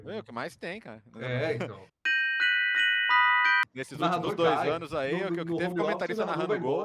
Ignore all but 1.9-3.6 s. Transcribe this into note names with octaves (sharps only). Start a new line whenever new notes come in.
G6 A#6 D#7 F#7
F#6 B6 D#7 F#7
F#6 A#6 D#7 F#7
B5 D#6 F#6 B6
G6 A#6 D7 G7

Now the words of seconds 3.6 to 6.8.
Nesses últimos dois cai, anos aí, no, o que, teve comentarista narrando gol.